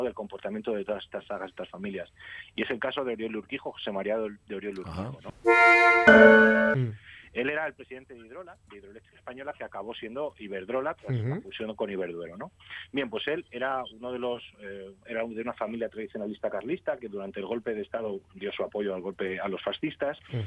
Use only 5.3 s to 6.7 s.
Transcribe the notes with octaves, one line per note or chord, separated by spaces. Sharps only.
F4 A#4
A3 C#5 D5 F#6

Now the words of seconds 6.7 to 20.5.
Mm. Él era el presidente de Hidrola, de Hidroeléctrica Española, que acabó siendo Iberdrola tras la fusión con Iberduero, ¿no? Bien, pues él era uno de los, eh, era de una familia tradicionalista carlista que durante el golpe de Estado dio su apoyo al golpe a los fascistas